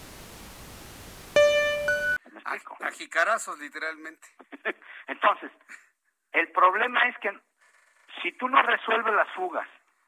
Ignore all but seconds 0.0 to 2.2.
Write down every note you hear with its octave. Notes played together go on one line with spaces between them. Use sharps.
D5
F#6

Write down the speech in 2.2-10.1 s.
¿Me explico? A, jicarazos, literalmente. Entonces, el problema es que si tú no resuelves las fugas